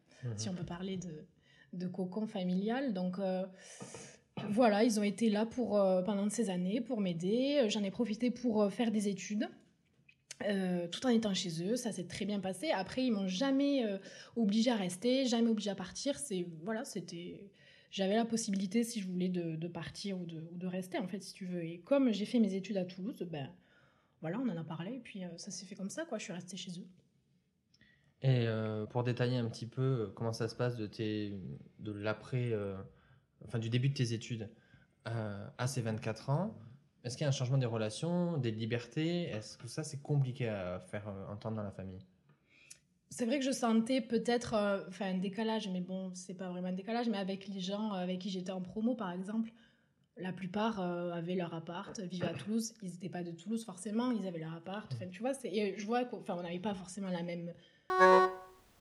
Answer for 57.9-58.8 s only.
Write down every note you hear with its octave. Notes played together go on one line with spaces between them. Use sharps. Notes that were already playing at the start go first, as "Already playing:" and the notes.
Already playing: F#4
F#3 C#5
B4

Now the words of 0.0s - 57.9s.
mhm. si on peut parler de, de cocon familial. Donc euh, voilà, ils ont été là pour euh, pendant ces années pour m'aider. J'en ai profité pour faire des études. tout en étant chez eux, ça s'est très bien passé. Après, ils m'ont jamais obligé à rester, jamais obligé à partir. C'est voilà, c'était j'avais la possibilité, si je voulais, de, partir ou de, rester, en fait, si tu veux. Et comme j'ai fait mes études à Toulouse, ben voilà, on en a parlé, et puis euh, ça s'est fait comme ça, quoi. Je suis restée chez eux. Et euh, pour détailler un petit peu euh, comment ça se passe de, tes, de l'après, enfin du début de tes études à ces 24 ans, est-ce qu'il y a un changement des relations, des libertés? Est-ce que ça c'est compliqué à faire entendre dans la famille? C'est vrai que je sentais peut-être euh, enfin un décalage, mais bon, c'est pas vraiment un décalage, mais avec les gens avec qui j'étais en promo, par exemple, la plupart euh, avaient leur appart, vivaient à Toulouse. Ils n'étaient pas de Toulouse forcément, ils avaient leur appart. Enfin, tu vois, et je vois qu'on n'avait pas forcément la même,